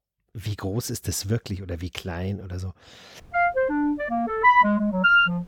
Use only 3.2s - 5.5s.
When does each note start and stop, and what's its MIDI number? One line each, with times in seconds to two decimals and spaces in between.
3.33 3.47 77
3.55 3.67 72
3.69 3.92 62
3.98 4.05 74
4.09 4.25 58
4.27 4.42 69
4.44 4.62 83
4.62 4.75 56
4.78 4.89 56
4.91 5.00 54
5.04 5.24 89
5.27 5.39 53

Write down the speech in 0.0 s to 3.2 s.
wie groß ist das wirklich oder wie klein oder so.